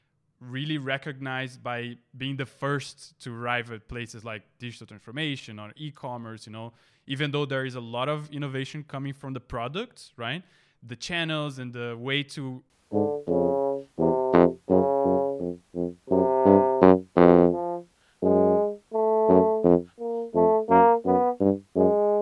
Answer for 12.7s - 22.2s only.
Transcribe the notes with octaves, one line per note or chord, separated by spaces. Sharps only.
G#2 D3
F2 C#3
E2 C3
F2
F#2 C#3
F#2
F2
F2
F#2 C3
G2
F#2
F2 B2
F3
F#2 G#3
A3
F#2
F2
A#3
F2 A3
F#2 A#3
F#2 B3
G2
F#2 G#3